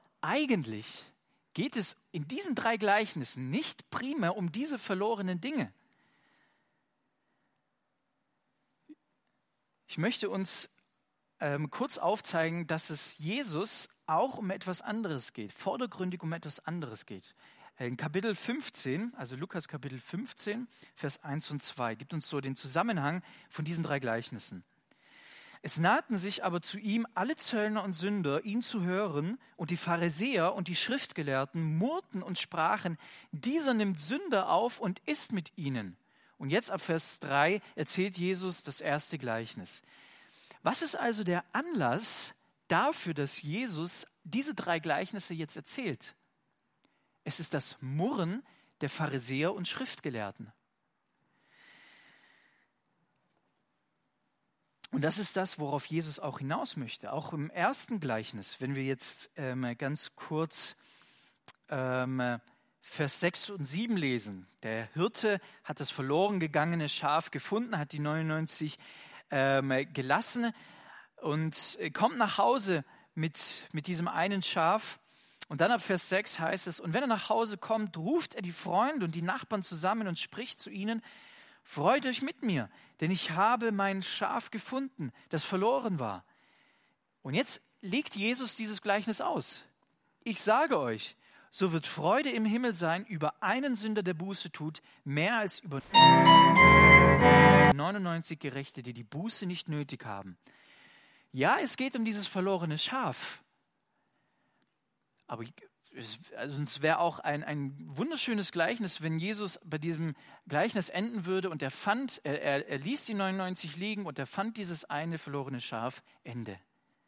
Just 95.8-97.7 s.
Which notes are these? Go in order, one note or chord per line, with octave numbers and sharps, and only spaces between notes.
C3 E3 G3 A#5
B5
D#2 C#3 F#3 C6
F2 D3 G3 B3